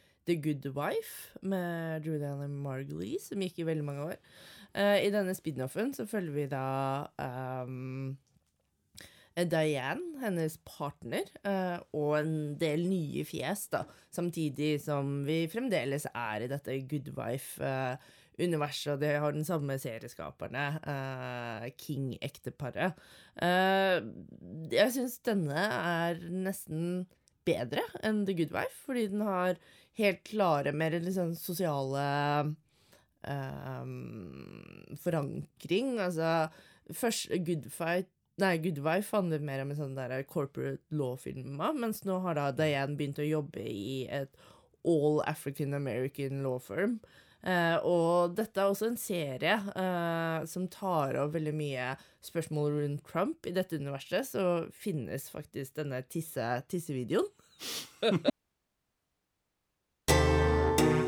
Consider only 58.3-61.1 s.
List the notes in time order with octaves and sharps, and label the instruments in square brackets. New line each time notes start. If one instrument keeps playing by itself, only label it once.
[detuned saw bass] D#2 [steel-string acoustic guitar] C3 G4 A4
[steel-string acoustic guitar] B2 [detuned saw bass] D#3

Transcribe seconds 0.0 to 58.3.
The Good Wife med Julianne Margulies, som gikk i veldig mange år. Uh, I denne spin-offen så følger vi da ehm, Diane, hennes partner, eh, og en del nye fjes, da. Samtidig som vi fremdeles er i dette Good Wife-universet, og det har den samme serieskaperne, eh, King-ekteparet. Eh, jeg syns denne er nesten bedre enn The Good Wife, fordi den har helt klare, mer sånn sosiale Um, forankring. Altså, først Good Fight Nei, Good Wife handler mer om en sånn der corporate law-filma, mens nå har da Diane begynt å jobbe i et all African American law firm. Eh, og dette er også en serie eh, som tar opp veldig mye spørsmål rundt Trump. I dette universet så finnes faktisk denne tisse, tissevideoen.